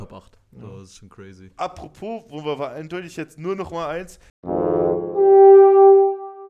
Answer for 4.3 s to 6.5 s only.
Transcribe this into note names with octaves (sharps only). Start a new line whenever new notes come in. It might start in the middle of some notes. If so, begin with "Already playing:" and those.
G#1 F2
G4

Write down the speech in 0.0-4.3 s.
Top 8. So, das ist schon crazy. Apropos, wo wir war eindeutig jetzt nur noch mal eins.